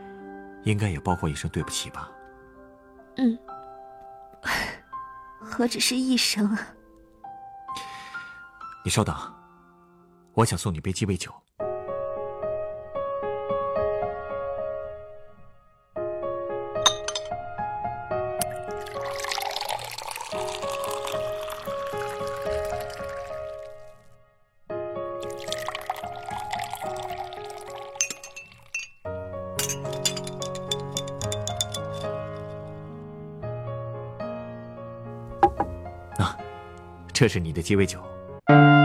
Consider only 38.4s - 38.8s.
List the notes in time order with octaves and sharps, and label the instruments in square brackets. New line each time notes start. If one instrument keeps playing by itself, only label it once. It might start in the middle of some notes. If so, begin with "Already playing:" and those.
[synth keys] D3 [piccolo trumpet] F5